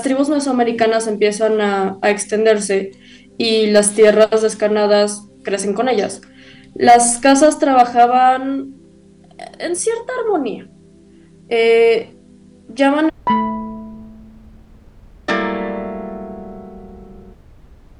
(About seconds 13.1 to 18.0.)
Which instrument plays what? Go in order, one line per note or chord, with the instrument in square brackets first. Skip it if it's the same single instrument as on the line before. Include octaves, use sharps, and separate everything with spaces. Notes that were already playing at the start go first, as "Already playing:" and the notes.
[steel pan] A3 B5
[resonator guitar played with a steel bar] F#3 G3 A3 A#3 E4 D5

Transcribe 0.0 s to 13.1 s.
tribus mesoamericanas empiezan a, extenderse y las tierras descarnadas crecen con ellas, las casas trabajaban en cierta armonía. Eh, llaman